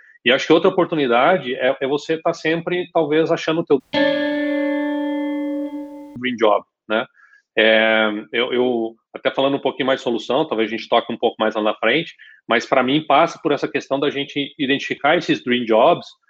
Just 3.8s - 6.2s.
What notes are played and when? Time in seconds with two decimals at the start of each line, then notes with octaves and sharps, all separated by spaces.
3.94 D4 C#5 D5